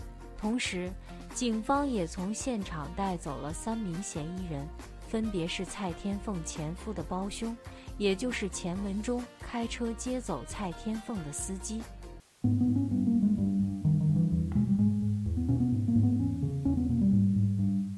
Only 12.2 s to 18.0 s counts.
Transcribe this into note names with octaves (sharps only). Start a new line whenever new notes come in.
G#2 B3
B3
G#2
C#4
G2 B3
A#3
G2
G#3
G2 G3
G2
G2 D#3
D#3
G2
E3
E2 E3
B2 G#3
G3
G#2 G#3
G#2
E2
B3
B2 C#4
B3
G#2
A#3
G#2
B3
E2 C#4
C#3
E2 C#4
B3
B2 A#3
G3
G#2
G#2
G2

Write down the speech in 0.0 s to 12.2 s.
同时，警方也从现场带走了三名嫌疑人，分别是蔡天凤前夫的胞兄，也就是前文中开车接走蔡天凤的司机。